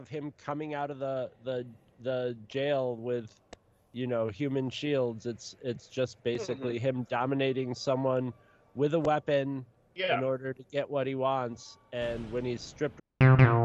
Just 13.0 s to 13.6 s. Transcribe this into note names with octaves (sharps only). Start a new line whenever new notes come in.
C3
C3
A#2